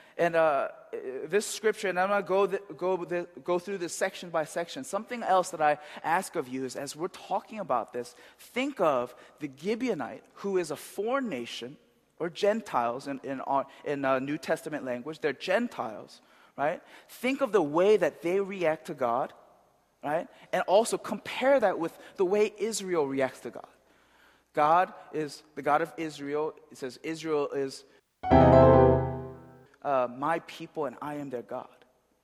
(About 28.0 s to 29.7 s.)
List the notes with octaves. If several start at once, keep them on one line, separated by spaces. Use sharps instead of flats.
F#5
E2 C3 E3 E5 G5
D#5 F#5
C5 E5
A4 C5
G4 B4